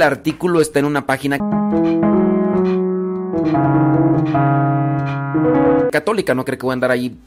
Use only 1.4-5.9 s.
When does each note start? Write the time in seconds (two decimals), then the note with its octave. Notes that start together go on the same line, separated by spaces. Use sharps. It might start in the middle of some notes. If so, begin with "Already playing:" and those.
Already playing: G#3
1.52 G#3
1.72 E3
2.03 G#3
2.13 F#3
2.53 F#3
3.33 E3
3.44 D#3
3.54 C#3
3.64 C#3
3.74 D#3
3.94 E3
4.14 D#3
4.34 C#3
5.34 D#3
5.44 B3
5.54 C#4
5.65 B3